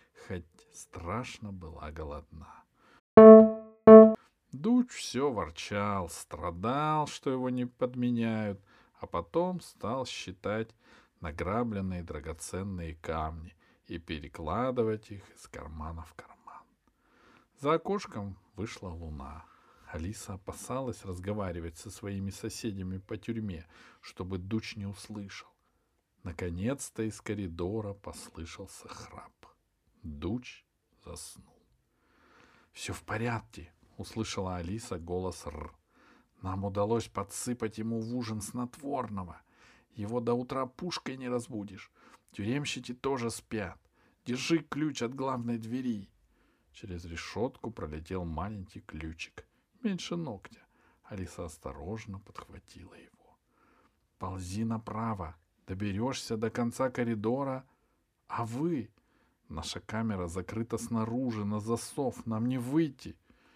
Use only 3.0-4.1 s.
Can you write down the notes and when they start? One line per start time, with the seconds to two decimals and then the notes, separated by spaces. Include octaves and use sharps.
3.17 A3
3.88 A3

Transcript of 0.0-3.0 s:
хоть страшно была голодна.